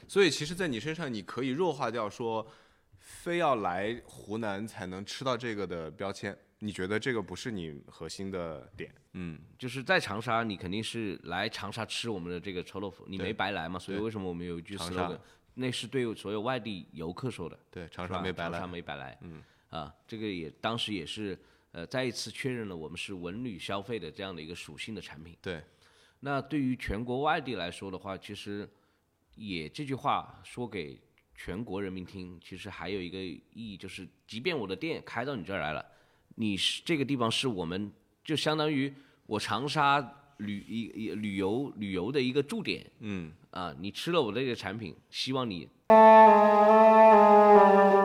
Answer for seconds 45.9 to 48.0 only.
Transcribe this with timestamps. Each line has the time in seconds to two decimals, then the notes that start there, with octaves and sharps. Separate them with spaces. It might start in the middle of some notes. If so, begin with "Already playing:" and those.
Already playing: A3
46.26 G#3
46.69 A3
47.12 G#3
47.55 G3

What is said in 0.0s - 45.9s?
所以其实，在你身上，你可以弱化掉说，非要来湖南才能吃到这个的标签。你觉得这个不是你核心的点？嗯，就是在长沙，你肯定是来长沙吃我们的这个臭豆腐，你没白来嘛。所以为什么我们有一句 slogan？那是对所有外地游客说的。对，长沙没白来。长沙没白来。嗯，啊，这个也当时也是呃再一次确认了我们是文旅消费的这样的一个属性的产品。对。那对于全国外地来说的话，其实也这句话说给全国人民听，其实还有一个意义，就是即便我的店开到你这儿来了。你是这个地方是我们就相当于我长沙旅一旅游旅游的一个驻点，嗯啊，你吃了我这个产品，希望你